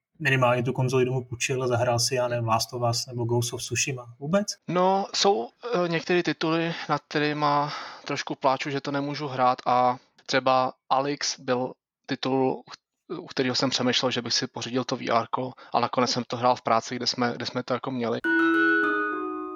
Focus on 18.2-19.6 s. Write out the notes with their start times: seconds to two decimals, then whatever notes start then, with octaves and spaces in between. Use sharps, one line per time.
18.24 E4 F#6
18.39 E6
18.54 G#4 F#6
18.69 F#6
18.83 D#4 D#6
19.12 F#4